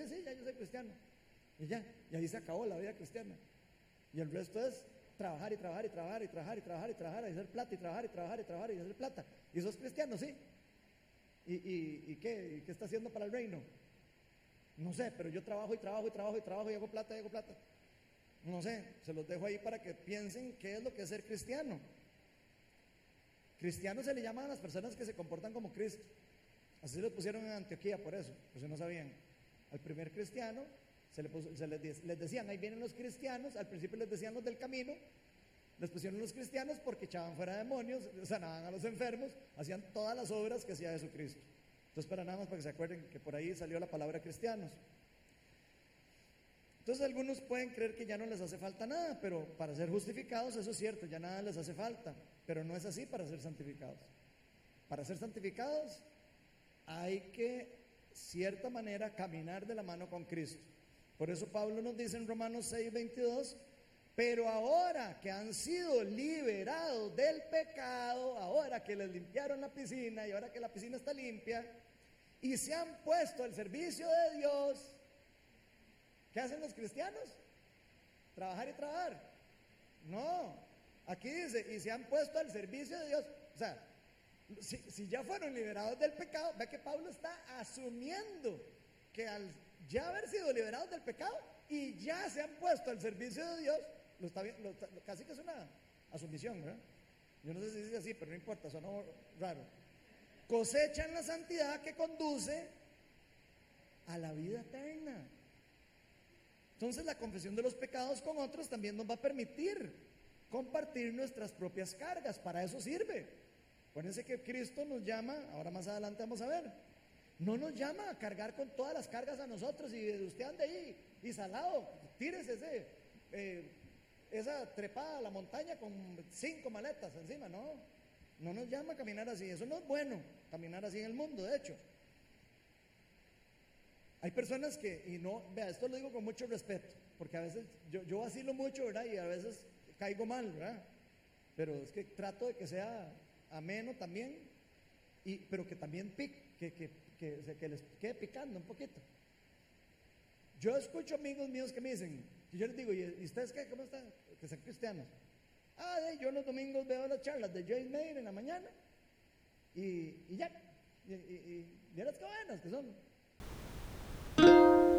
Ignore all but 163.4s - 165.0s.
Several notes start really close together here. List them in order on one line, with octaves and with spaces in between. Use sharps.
D#4 F4 C5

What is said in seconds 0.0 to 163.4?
Sí, sí, ya yo soy cristiano. Y ya, y ahí se acabó la vida cristiana. Y el resto es trabajar y trabajar y trabajar y trabajar y trabajar y trabajar y hacer plata y trabajar y trabajar y trabajar y hacer plata. Y sos cristiano, sí. ¿Y, y, y qué, qué está haciendo para el reino? No sé, pero yo trabajo y trabajo y trabajo y trabajo y hago plata y hago plata. No sé, se los dejo ahí para que piensen qué es lo que es ser cristiano. Cristiano se le llama a las personas que se comportan como Cristo. Así lo pusieron en Antioquía por eso, si no sabían. Al primer cristiano se, le les, les, decían, ahí vienen los cristianos, al principio les decían los del camino, les pusieron los cristianos porque echaban fuera demonios, sanaban a los enfermos, hacían todas las obras que hacía Jesucristo. Entonces, para nada más para que se acuerden que por ahí salió la palabra cristianos. Entonces algunos pueden creer que ya no les hace falta nada, pero para ser justificados eso es cierto, ya nada les hace falta, pero no es así para ser santificados. Para ser santificados hay que, cierta manera, caminar de la mano con Cristo. Por eso Pablo nos dice en Romanos 6, 22, pero ahora que han sido liberados del pecado, ahora que les limpiaron la piscina y ahora que la piscina está limpia, y se han puesto al servicio de Dios, ¿qué hacen los cristianos? Trabajar y trabajar. No, aquí dice, y se han puesto al servicio de Dios. O sea, si, ya fueron liberados del pecado, ve que Pablo está asumiendo que al ya haber sido liberados del pecado y ya se han puesto al servicio de Dios, lo está, lo casi que es una asumición, ¿verdad? Yo no sé si dice así, pero no importa, suena raro. Cosechan la santidad que conduce a la vida eterna. Entonces la confesión de los pecados con otros también nos va a permitir compartir nuestras propias cargas. Para eso sirve. Acuérdense que Cristo nos llama, ahora más adelante vamos a ver, no nos llama a cargar con todas las cargas a nosotros y usted ande ahí y salado, tírese ese, eh, esa trepada a la montaña con cinco maletas encima, no. No nos llama a caminar así, eso no es bueno, caminar así en el mundo, de hecho. Hay personas que, y no, vea, esto lo digo con mucho respeto, porque a veces yo, yo vacilo mucho, ¿verdad? Y a veces caigo mal, ¿verdad? Pero es que trato de que sea ameno también, y, pero que también pique, que, que, que, que les quede picando un poquito. Yo escucho amigos míos que me dicen, y yo les digo, ¿y ustedes qué? ¿Cómo están? Que sean cristianos. Ah, de, yo los domingos veo las charlas de Joyce Mayer en la mañana y, y ya. Y, y, y las buenas que son.